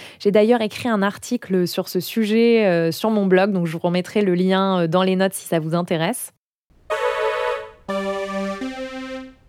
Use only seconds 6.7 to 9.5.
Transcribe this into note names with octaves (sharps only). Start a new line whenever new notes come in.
A4 B4 C#5 D#5
G3 D5
C4